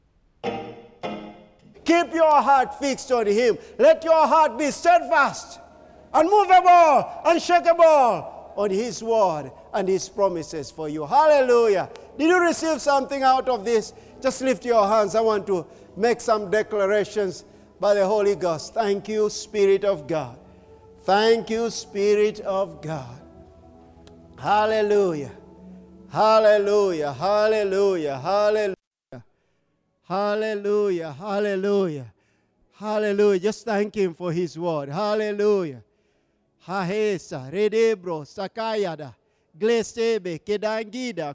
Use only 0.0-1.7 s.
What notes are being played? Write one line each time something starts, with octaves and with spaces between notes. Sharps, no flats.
A#2 G3 A#3 D#4
F3 G#3 D#4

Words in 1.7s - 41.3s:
Keep your heart fixed on Him. Let your heart be steadfast, unmovable, unshakable on His word and His promises for you. Hallelujah. Did you receive something out of this? Just lift your hands. I want to make some declarations by the Holy Ghost. Thank you, Spirit of God. Thank you, Spirit of God. Hallelujah. Hallelujah. Hallelujah. Hallelujah. Hallelujah. Hallelujah. Hallelujah. Just thank Him for His word. Hallelujah. Hahesa, redebro, sakayada, glesebe, kedangida,